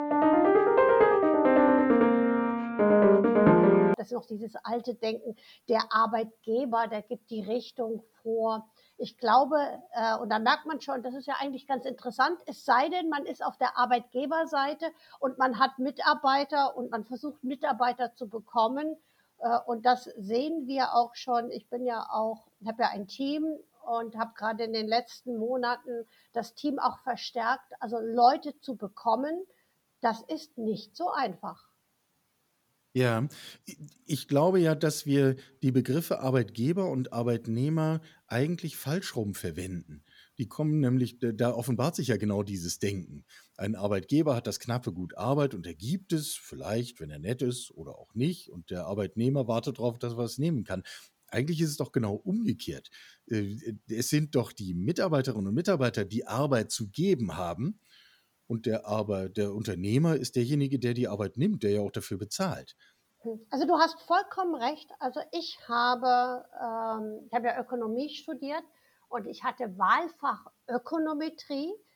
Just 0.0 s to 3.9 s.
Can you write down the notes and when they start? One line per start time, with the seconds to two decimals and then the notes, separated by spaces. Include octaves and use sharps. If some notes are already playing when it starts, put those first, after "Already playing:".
Already playing: D4
0.11 D4
0.22 D#4
0.33 F4
0.45 G4
0.55 G#4
0.67 A#4
0.77 C5
0.89 A#4
1.01 G#4
1.11 G4
1.22 D#4
1.34 D4
1.45 C4
1.56 D4
1.68 C4
1.79 C4
1.90 A#3
2.01 A#3
2.79 G#3
2.90 G#3
3.02 G3
3.24 A#3
3.35 G#3
3.47 F3
3.63 G3